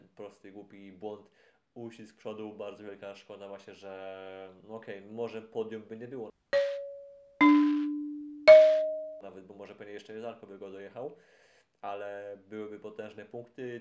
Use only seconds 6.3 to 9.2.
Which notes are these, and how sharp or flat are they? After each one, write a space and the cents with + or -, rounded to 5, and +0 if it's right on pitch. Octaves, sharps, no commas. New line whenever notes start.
C#5 +20
D4 +10
D#5 +10